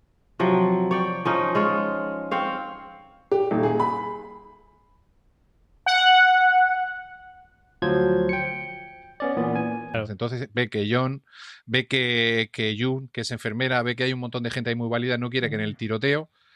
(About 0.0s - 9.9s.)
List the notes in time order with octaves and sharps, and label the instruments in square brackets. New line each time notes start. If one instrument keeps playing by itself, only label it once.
[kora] C3 F3 F#3
C#5 D5 G5
F3 C#4 D#4
G#3 F4 C#5
C4 C#5 F5
[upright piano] G4
D#1
G#4
B5
[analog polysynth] F#5
[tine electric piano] D2 F3 F#3 C5 G#6
G5 C#7
B3 C#4 D5
A#2 E3 B3
G#5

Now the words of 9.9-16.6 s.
Claro. Entonces ve que John, ve que, que June, que es enfermera, ve que hay un montón de gente ahí muy válida, no quiere que en el tiroteo